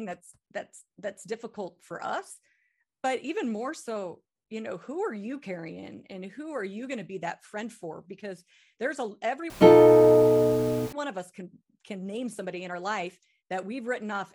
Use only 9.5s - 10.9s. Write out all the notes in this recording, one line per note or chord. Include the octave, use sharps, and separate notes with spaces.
B2 D#4 F4 A4